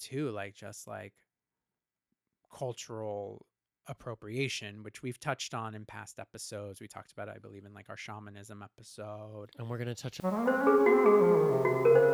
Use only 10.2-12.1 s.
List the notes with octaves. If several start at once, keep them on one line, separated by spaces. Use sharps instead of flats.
F#3
G#3
A#3
C4 C5
C#4
G#4
C#4
A#3 F#4
C4
G#3 G#4
F3
D#3
C3
C3 F#4
A#4
C#3 C5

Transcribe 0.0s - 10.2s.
too, like, just like cultural appropriation, which we've touched on in past episodes. We talked about, it, I believe, in like our shamanism episode. And we're going to touch